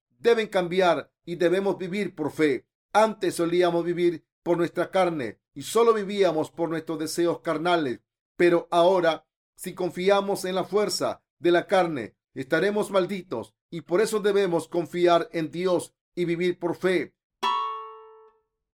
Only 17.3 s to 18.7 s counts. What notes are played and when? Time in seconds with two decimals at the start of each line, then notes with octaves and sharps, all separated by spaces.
17.43 A4 A#5 B5 C#6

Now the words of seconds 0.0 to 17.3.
deben cambiar y debemos vivir por fe. Antes solíamos vivir por nuestra carne y solo vivíamos por nuestros deseos carnales. Pero ahora, si confiamos en la fuerza de la carne, estaremos malditos y por eso debemos confiar en Dios y vivir por fe.